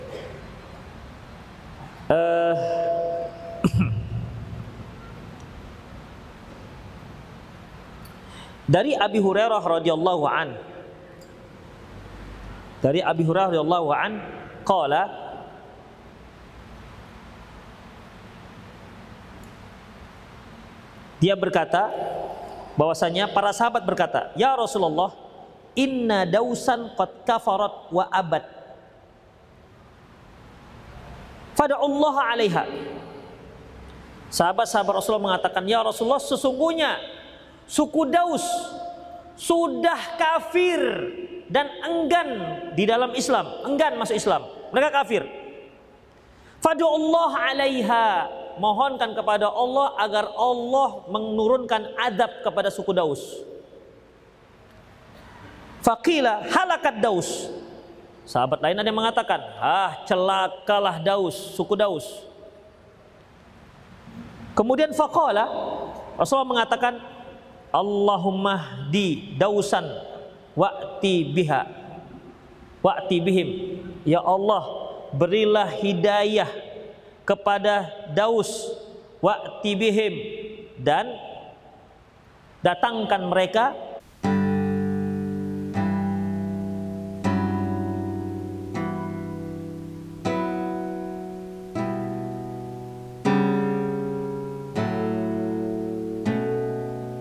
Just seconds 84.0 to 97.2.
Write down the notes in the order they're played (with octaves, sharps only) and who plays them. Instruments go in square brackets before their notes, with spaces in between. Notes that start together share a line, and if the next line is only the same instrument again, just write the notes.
[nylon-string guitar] G2 D3 G3
G2 E3 G3 D4
G2 F#3 C#4 E4
G2 E3 B3 F#4
F#3 B3 E4 B4
B2 G3 B3 E4
C#3 G3 B3 D4
A2 F#3 A3 E4 A4
B2 A3 C#4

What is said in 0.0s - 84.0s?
Uh, dari Abi Hurairah radhiyallahu an dari Abi Hurairah radhiyallahu an qala dia berkata bahwasanya para sahabat berkata, "Ya Rasulullah, inna dausan qad kafarat wa abad." Allah 'alaiha. Sahabat-sahabat Rasulullah mengatakan, "Ya Rasulullah, sesungguhnya suku Daus sudah kafir dan enggan di dalam Islam, enggan masuk Islam. Mereka kafir. Allah 'alaiha mohonkan kepada Allah agar Allah menurunkan adab kepada suku Daus. Fakila halakat Daus. Sahabat lain ada yang mengatakan, ah celakalah Daus, suku Daus. Kemudian faqala Rasulullah mengatakan, Allahumma di Dausan wa'ti biha wa'ti bihim. Ya Allah, berilah hidayah kepada Daus wa tibihim dan datangkan mereka